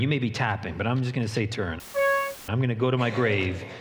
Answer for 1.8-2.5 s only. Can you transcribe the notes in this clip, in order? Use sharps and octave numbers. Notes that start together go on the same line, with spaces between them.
C#5